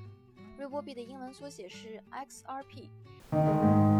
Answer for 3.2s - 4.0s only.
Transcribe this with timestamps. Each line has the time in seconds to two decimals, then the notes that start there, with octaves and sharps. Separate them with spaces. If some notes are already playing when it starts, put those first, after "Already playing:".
3.32 D#3
3.47 G#3
3.62 G#2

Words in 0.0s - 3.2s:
瑞波币的英文缩写是 XRP，